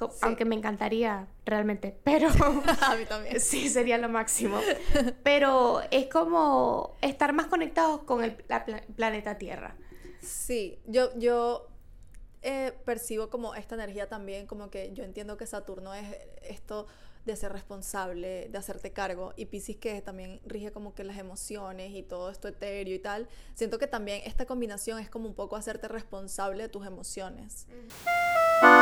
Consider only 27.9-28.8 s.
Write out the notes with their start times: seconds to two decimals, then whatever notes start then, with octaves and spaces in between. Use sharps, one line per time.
28.07 F5
28.35 E5
28.62 B3 D4 F4 F#5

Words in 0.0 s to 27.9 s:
Sí. Aunque me encantaría realmente, pero A mí también. sí sería lo máximo. Pero es como estar más conectados con el la pla- planeta Tierra. Sí, yo, yo eh, percibo como esta energía también, como que yo entiendo que Saturno es esto de ser responsable, de hacerte cargo, y Pisces que también rige como que las emociones y todo esto etéreo y tal. Siento que también esta combinación es como un poco hacerte responsable de tus emociones.